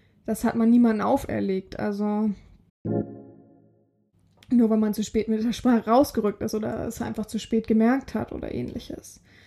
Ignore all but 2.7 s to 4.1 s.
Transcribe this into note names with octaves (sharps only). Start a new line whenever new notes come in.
A2 E3 G#3 C#4 F4